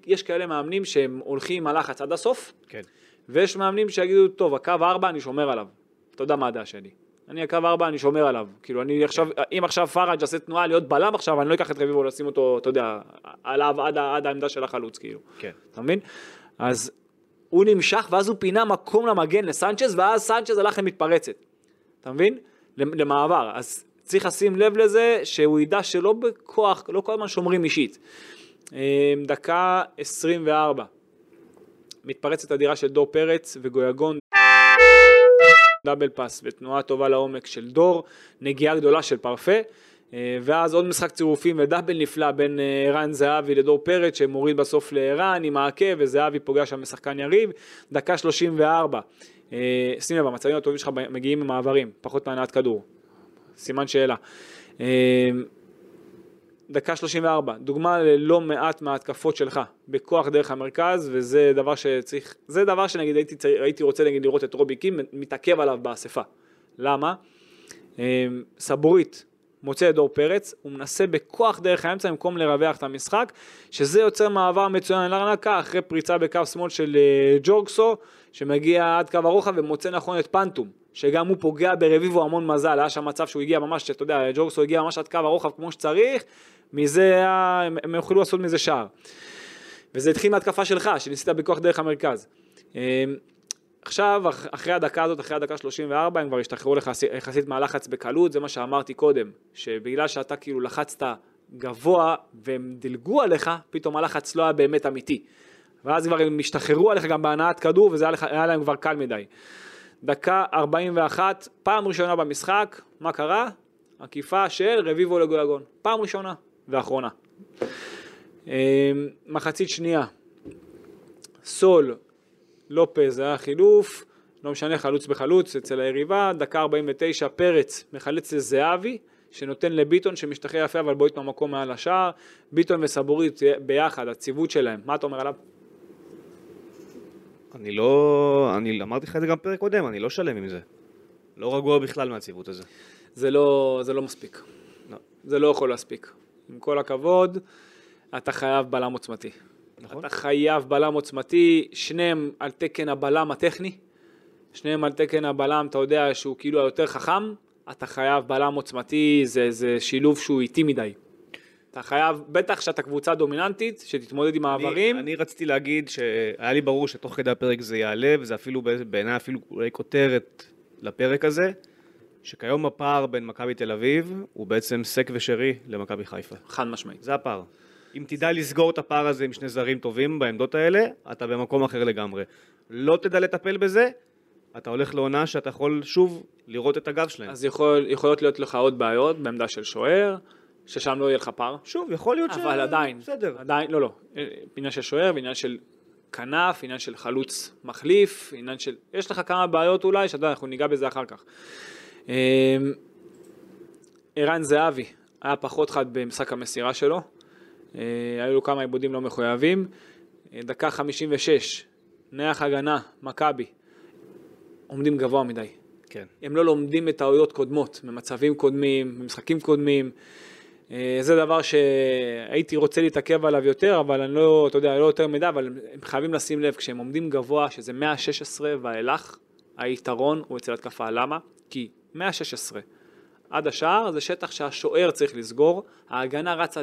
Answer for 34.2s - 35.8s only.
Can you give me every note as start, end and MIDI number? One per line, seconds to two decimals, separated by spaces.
34.35 34.76 60
34.35 34.76 67
34.35 34.76 81
34.77 35.22 69
34.77 35.51 71
35.41 35.67 76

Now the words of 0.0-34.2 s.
יש כאלה מאמנים שהם הולכים עם הלחץ עד הסוף, כן. ויש מאמנים שיגידו, טוב, הקו 4 אני שומר עליו. אתה יודע מה הדעה שלי. אני הקו 4 אני שומר עליו. כאילו אני עכשיו, אם עכשיו פראג' עושה תנועה להיות בלם עכשיו, אני לא אקח את רביבו לשים אותו, אתה יודע, עליו עד, עד העמדה של החלוץ, כאילו. כן. אתה מבין? אז הוא נמשך ואז הוא פינה מקום למגן לסנצ'ז ואז סנצ'ז הלך למתפרצת. אתה מבין? למ- למעבר. אז צריך לשים לב לזה שהוא ידע שלא בכוח, לא כל הזמן שומרים אישית. אה, דקה 24. מתפרצת אדירה של דור פרץ וגויגון